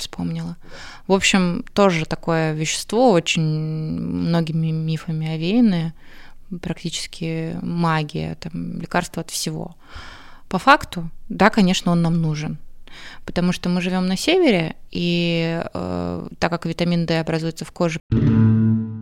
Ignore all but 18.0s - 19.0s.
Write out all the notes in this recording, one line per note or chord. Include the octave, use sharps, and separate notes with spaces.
A2
B2
D3
A2